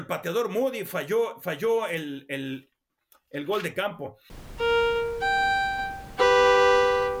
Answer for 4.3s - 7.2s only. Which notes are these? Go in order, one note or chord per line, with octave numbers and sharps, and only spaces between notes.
A#4
G5
G4 B4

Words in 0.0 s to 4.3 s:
el pateador Moody falló, falló el, gol de campo.